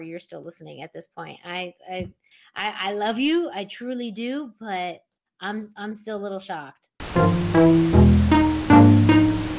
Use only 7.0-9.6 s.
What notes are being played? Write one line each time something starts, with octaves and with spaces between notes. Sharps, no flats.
G#1 G2 D#3 F3 F4
E3 E4
E2 B2 G#3
D#4
G#2 F3 A#3 D4
D#4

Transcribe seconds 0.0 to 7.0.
You're still listening at this point. I I I, I love you. I truly do, but I'm I'm still a little shocked.